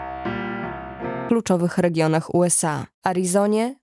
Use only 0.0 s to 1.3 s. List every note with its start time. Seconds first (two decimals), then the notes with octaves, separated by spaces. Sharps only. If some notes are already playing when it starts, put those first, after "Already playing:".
Already playing: C2
0.25 A#2 G3
0.63 C2
1.00 C3 F3 A#3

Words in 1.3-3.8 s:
kluczowych regionach USA: Arizonie,